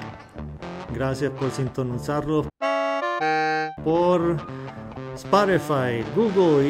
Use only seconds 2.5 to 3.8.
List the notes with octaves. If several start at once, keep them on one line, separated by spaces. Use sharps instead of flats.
C#4 E5
F4 D5
D#3 G5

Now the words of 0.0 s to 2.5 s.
Gracias por sintonizarlos